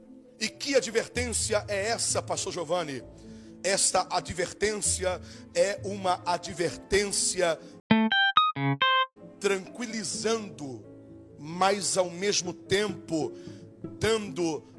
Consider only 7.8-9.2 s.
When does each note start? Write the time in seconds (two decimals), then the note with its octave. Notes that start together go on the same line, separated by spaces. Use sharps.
7.91 A3
8.12 G5
8.37 D#6
8.56 C#3
8.82 C5